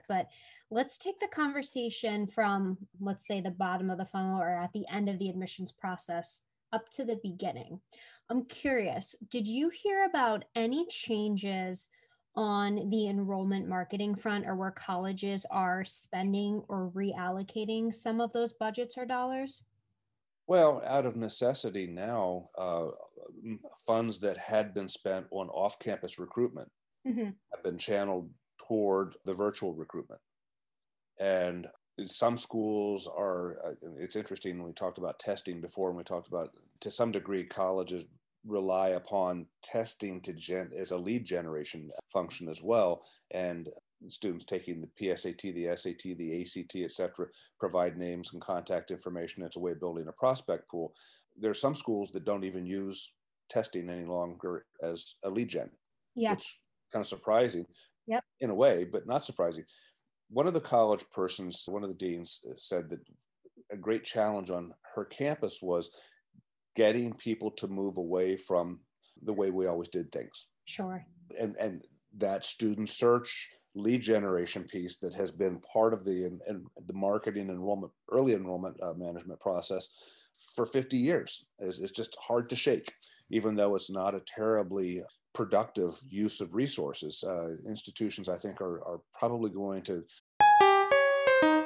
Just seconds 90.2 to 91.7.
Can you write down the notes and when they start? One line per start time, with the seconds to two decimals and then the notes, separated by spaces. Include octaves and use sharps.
90.40 G#5
90.61 G4
90.91 C#5
91.27 C5
91.42 D#4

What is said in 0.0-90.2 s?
But let's take the conversation from, let's say, the bottom of the funnel or at the end of the admissions process up to the beginning. I'm curious, did you hear about any changes? on the enrollment marketing front or where colleges are spending or reallocating some of those budgets or dollars? Well, out of necessity now, uh, funds that had been spent on off campus recruitment mm-hmm. have been channeled toward the virtual recruitment. And some schools are, uh, it's interesting, we talked about testing before, and we talked about to some degree, colleges rely upon testing to gen as a lead generation function as well. And students taking the PSAT, the SAT, the ACT, et cetera, provide names and contact information. It's a way of building a prospect pool. There are some schools that don't even use testing any longer as a lead gen, yeah. which kind of surprising yep. in a way, but not surprising. One of the college persons, one of the deans said that a great challenge on her campus was getting people to move away from the way we always did things. Sure. And and that student search lead generation piece that has been part of the and the marketing enrollment early enrollment uh, management process for 50 years. Is, is just hard to shake even though it's not a terribly productive use of resources. Uh, institutions i think are, are probably going to